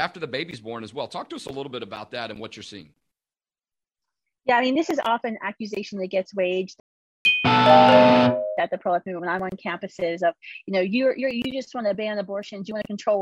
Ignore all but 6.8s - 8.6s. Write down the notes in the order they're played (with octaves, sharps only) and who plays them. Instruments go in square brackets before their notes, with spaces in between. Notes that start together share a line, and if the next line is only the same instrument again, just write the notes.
[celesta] D#7 G7
[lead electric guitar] B2 A4
[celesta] D#5 G5
C5 D#5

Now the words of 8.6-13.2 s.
at the pro-life movement I'm on campuses of, you know, you're, you're you just want to ban abortions, you want to control